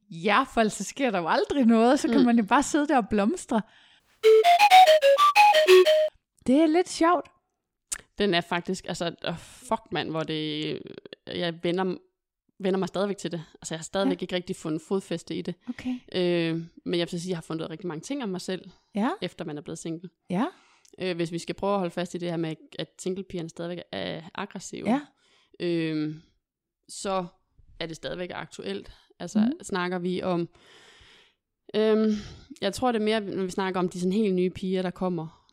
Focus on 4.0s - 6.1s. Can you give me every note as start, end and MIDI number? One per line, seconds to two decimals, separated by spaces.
4.24 4.40 69
4.44 4.56 77
4.59 4.66 80
4.71 4.83 78
4.86 4.96 75
5.02 5.16 73
5.18 5.29 86
5.36 5.53 80
5.54 5.66 75
5.67 5.82 66
5.86 6.05 75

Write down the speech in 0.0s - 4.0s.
ja, for så sker der jo aldrig noget, så kan Mm. man jo bare sidde der og blomstre.